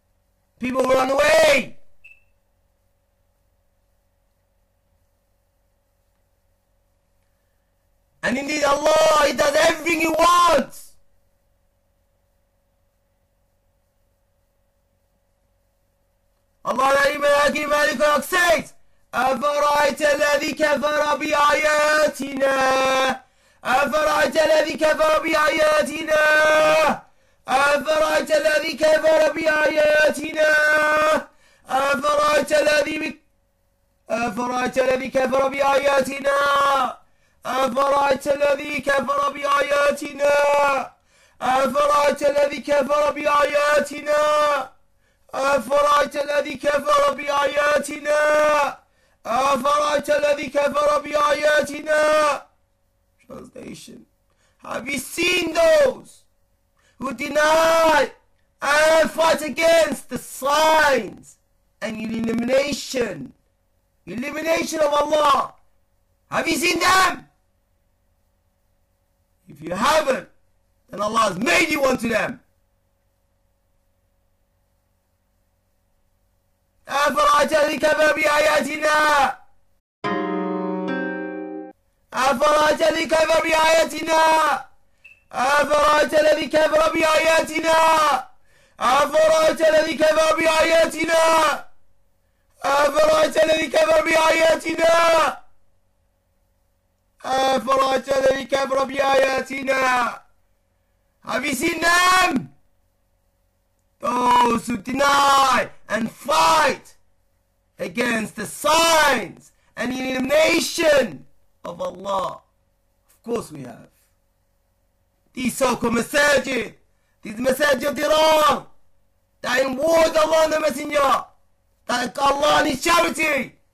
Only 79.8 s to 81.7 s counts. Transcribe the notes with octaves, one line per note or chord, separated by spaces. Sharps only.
F#3 G#3 D#4 F4 G4
C4